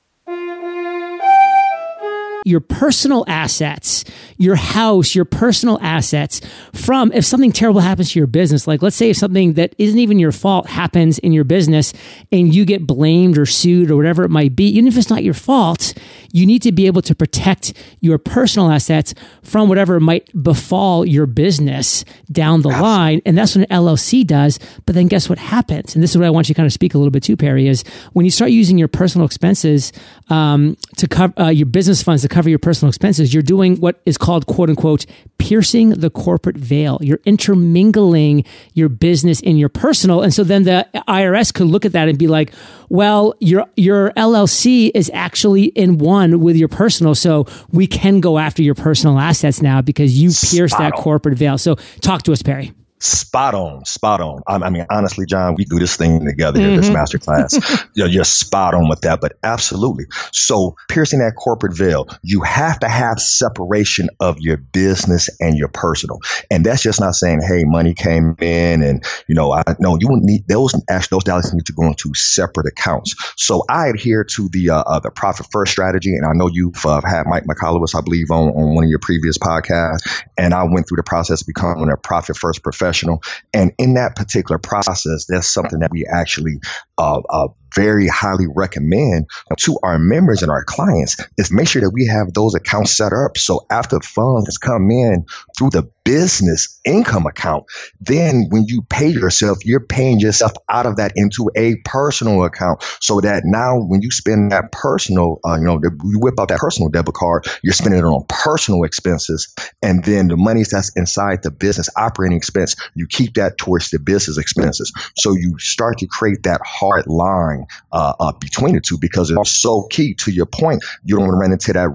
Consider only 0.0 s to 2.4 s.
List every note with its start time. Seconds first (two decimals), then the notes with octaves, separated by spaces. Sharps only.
0.28 F4
0.62 F4
1.22 G5
1.71 E5
2.00 G#4